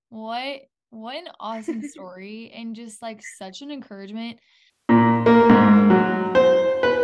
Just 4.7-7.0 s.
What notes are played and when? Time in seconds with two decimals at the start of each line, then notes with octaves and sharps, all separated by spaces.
4.89 A#2
5.26 A#3
5.50 G#2
5.90 F#3
6.35 C5
6.83 B4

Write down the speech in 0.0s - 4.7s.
What what an awesome story and just like such an encouragement